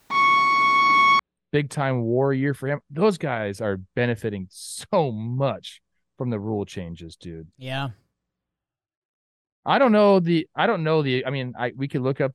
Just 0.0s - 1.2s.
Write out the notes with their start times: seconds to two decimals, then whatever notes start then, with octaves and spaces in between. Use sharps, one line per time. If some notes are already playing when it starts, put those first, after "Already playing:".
0.12 C#6